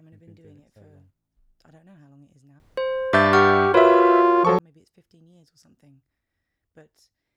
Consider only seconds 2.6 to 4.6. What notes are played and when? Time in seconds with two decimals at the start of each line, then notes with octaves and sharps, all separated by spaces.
2.77 C5
3.13 G2 E5 D6 G6 A6
3.33 G4 F#5 C#6 F6
3.74 F4 F#4 A#4 B4 C#5 E5
4.45 F3 F#3 A4 C#6